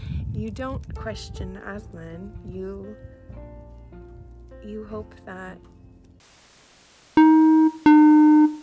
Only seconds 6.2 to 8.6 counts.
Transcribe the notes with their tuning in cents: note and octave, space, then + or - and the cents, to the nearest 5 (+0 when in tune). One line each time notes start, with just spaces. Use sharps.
D#4 +25
D#4 -40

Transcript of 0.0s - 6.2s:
You don't question Aslan. You you hope that